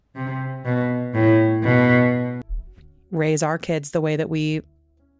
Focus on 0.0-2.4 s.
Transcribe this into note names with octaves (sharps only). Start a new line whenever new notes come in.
C3
B2
A2
B2